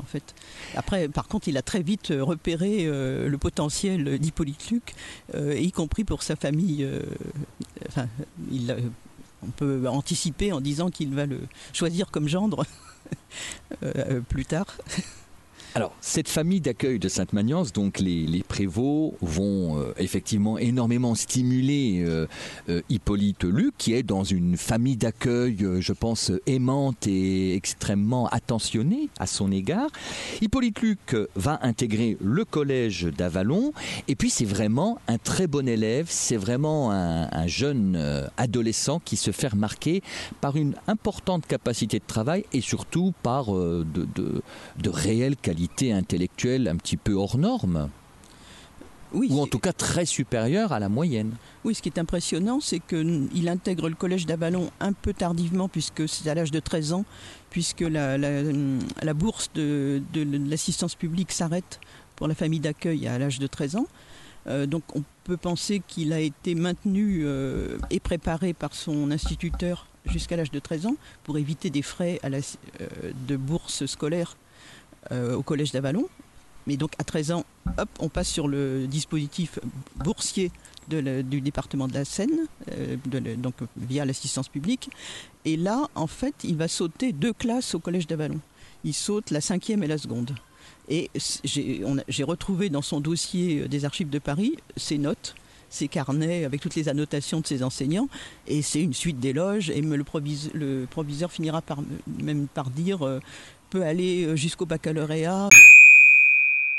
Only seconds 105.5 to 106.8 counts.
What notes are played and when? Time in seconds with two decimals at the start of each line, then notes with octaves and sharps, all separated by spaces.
105.51 D7 D#7